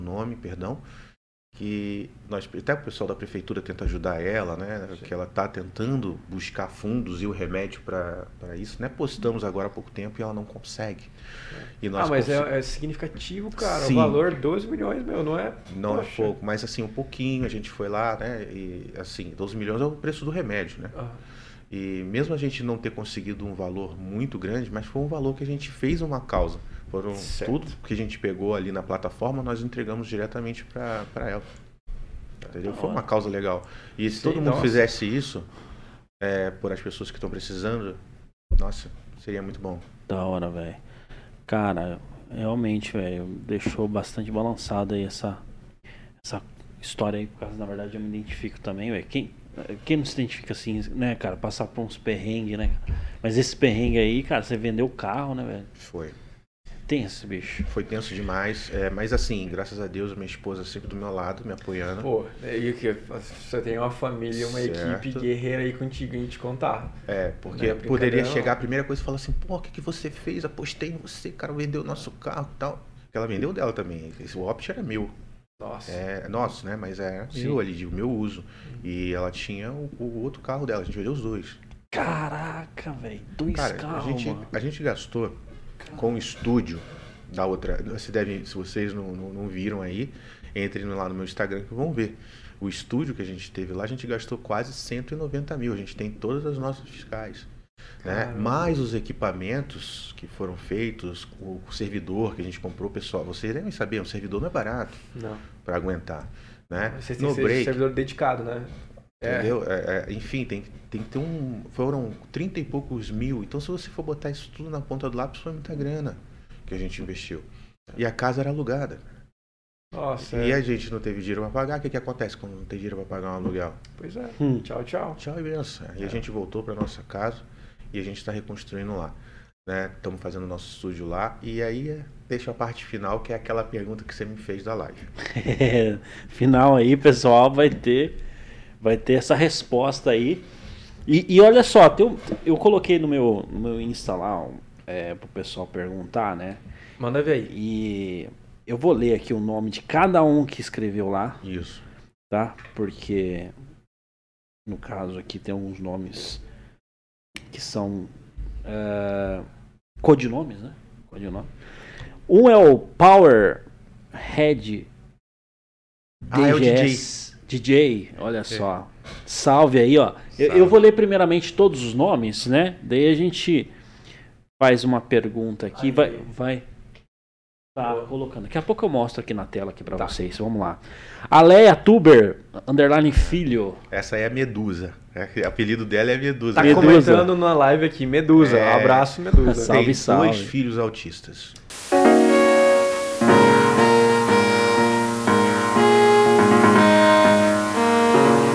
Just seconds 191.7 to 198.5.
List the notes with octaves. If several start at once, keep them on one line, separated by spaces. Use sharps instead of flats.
C#4 F#4
A#3 D#4
C#5
A#2
G#2 C#3 A#4
A#2 A#4
G#2 A#4
A#2
G#2 A#4
A#2 G#4
A#2
G#2
A#2
G#2
G#2 D#4
G#2
A#3
C#3
A#2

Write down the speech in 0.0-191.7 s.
nome, perdão. Que nós, até o pessoal da prefeitura tenta ajudar ela, né? Que ela está tentando buscar fundos e o remédio para isso, né? Postamos agora há pouco tempo e ela não consegue. E nós Ah, mas é, é significativo, cara. Sim. O valor 12 milhões, meu, não é? não Poxa. é pouco, mas assim, um pouquinho, a gente foi lá, né? E assim, 12 milhões é o preço do remédio, né? Ah, E mesmo a gente não ter conseguido um valor muito grande, mas foi um valor que a gente fez uma causa. Foram Certo. tudo que a gente pegou ali na plataforma, nós entregamos diretamente para ela. Entendeu? Foi uma causa legal. E se Sim, todo mundo nossa. fizesse isso é, por as pessoas que estão precisando, nossa, seria muito bom. Da hora, velho. Cara, realmente, velho, deixou bastante balançada aí essa, essa história aí, por causa, na verdade, eu me identifico também, velho. Quem, quem não se identifica assim, né, cara? Passar por uns perrengues, né? Mas esse perrengue aí, cara, você vendeu o carro, né, velho? Foi. Esse bicho. Foi tenso demais. é, mas assim, graças a Deus, minha esposa sempre do meu lado, me apoiando. Pô, e o que? Você tem uma família, uma Certo. equipe guerreira aí contigo em te contar. É, porque Não é poderia chegar a primeira coisa e falar assim, pô, o que, que você fez? Apostei em você, cara, vendeu o nosso carro e tal. Porque ela vendeu dela também. Esse option era meu. Nossa. É nosso, né? Mas é Sim. meu ali, de meu uso. E ela tinha o, o outro carro dela, a gente vendeu os dois. Caraca, velho. Dois Cara, carros, a, gente, mano. a gente gastou com o estúdio da outra. Se, devem, se vocês não, não, não viram aí, entrem lá no meu Instagram que vão ver. O estúdio que a gente teve lá, a gente gastou quase 190 mil. A gente tem todas as nossas fiscais. Né? Mais os equipamentos que foram feitos, o servidor que a gente comprou, pessoal. Vocês devem saber, um servidor não é barato para aguentar. Né? Vocês têm No que ser break, servidor dedicado, né? É. Entendeu? É, é, enfim, tem, tem que ter um. Foram 30 e poucos mil. Então, se você for botar isso tudo na ponta do lápis, foi muita grana que a gente investiu. E a casa era alugada. Nossa, E é. a gente não teve dinheiro para pagar. O que, que acontece quando não tem dinheiro para pagar um aluguel? Pois é. Hum. Tchau, tchau. Tchau e benção. E a gente voltou para nossa casa e a gente está reconstruindo lá. né? Estamos fazendo o nosso estúdio lá. E aí é, deixa a parte final, que é aquela pergunta que você me fez da live. É, final aí, pessoal, vai ter, vai ter essa resposta aí. E, e olha só, tem, eu coloquei no meu, no meu Insta lá é, pro pessoal perguntar, né? Manda ver aí. E eu vou ler aqui o nome de cada um que escreveu lá, Isso. tá? Porque no caso aqui tem alguns nomes que são é, codinomes, né? Codinome. Um é o Power Head Ah, é o DGS. DJ, olha só. Salve aí, ó. Eu, eu vou ler primeiramente todos os nomes, né? Daí a gente faz uma pergunta aqui, Aí. vai, vai tá Boa. colocando. Daqui a pouco eu mostro aqui na tela aqui para vocês. Vamos lá. Aleia Tuber, underline filho. Essa aí é a Medusa. É, o apelido dela é Medusa. Tá Medusa. comentando na live aqui, Medusa. É. Um abraço, Medusa. Salve, Tem salve. dois filhos autistas.